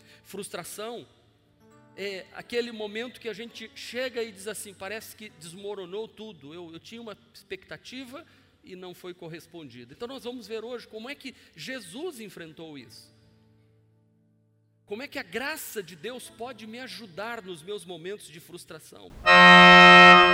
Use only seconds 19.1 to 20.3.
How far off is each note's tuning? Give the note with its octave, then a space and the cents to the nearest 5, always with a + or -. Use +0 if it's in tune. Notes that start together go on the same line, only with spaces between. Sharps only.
F3 +35 D#5 +0 E6 +0